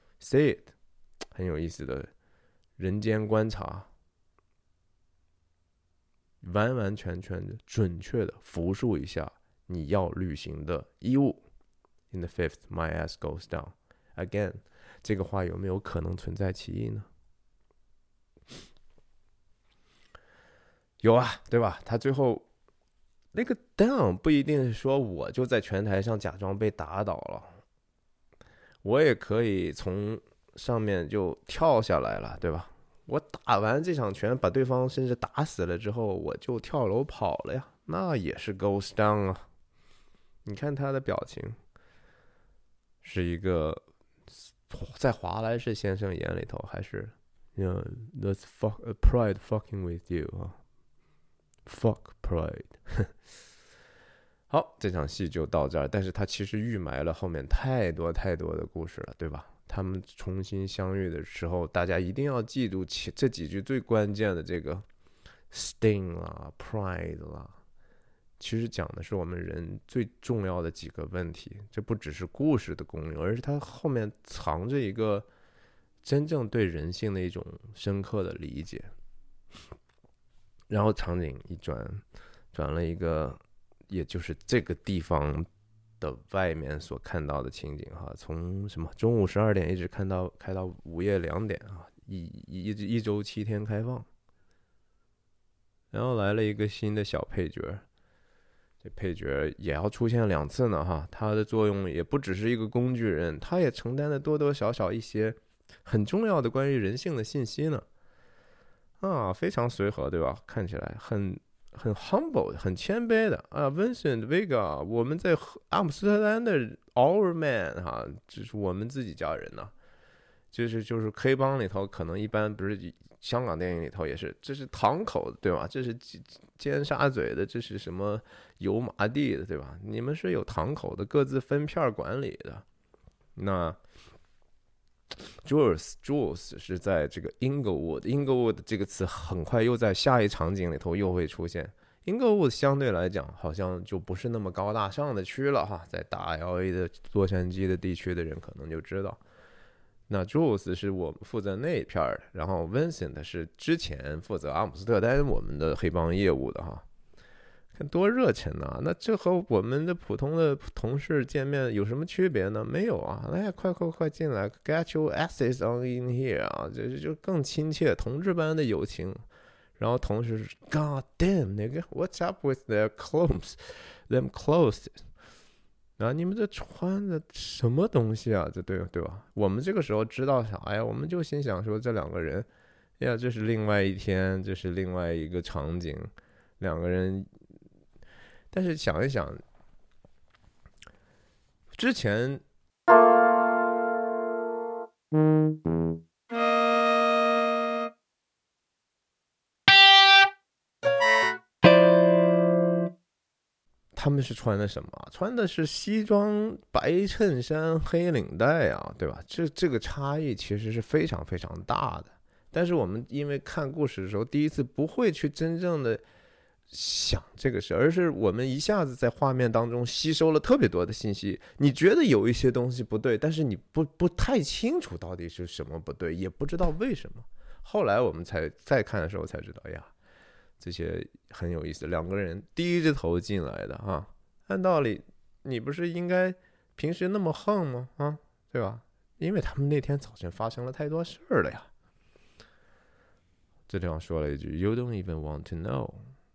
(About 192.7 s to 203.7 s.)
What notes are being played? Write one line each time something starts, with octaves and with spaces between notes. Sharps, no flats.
A3 A#3 F4
D#3
E2
A#3 D#5
G4
A#4 C#5 F5
A3 A#5 B5
F#4
F3 E4 C5 D5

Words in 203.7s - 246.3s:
他们是穿的什么？穿的是西装、白衬衫、黑领带啊，对吧？这这个差异其实是非常非常大的。但是我们因为看故事的时候，第一次不会去真正的想这个事，而是我们一下子在画面当中吸收了特别多的信息。你觉得有一些东西不对，但是你不不太清楚到底是什么不对，也不知道为什么。后来我们才再看的时候才知道，哎呀，这些很有意思。两个人低着头进来的啊，按道理你不是应该平时那么横吗？啊，对吧？因为他们那天早晨发生了太多事儿了呀。这地方说了一句：“You don't even want to know。”